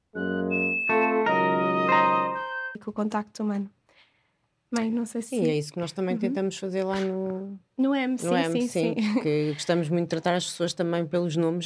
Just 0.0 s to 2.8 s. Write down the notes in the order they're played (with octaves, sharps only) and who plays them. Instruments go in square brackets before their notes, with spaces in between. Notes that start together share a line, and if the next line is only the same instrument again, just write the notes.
[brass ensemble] F#2 G#3 A#3 [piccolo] F#6
[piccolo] E7
[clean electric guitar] A3 [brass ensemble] C4 F4 A4
[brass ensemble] C#2 D#3 F#3 [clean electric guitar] A#4 [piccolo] D#5
[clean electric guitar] C5 A#5
[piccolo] G6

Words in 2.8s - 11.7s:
E com o contacto humano. Bem, não sei se. Sim, é isso que nós também uhum. tentamos fazer lá no. No M, sim, no M, sim, sim. sim. Porque gostamos muito de tratar as pessoas também pelos nomes.